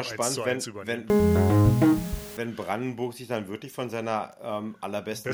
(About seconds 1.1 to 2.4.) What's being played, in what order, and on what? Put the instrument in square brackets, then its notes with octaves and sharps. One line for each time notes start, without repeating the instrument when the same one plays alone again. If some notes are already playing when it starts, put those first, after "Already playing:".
Already playing: [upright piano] G#3
[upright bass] F2
F#2
G#2
B2
D#3
F3
D#3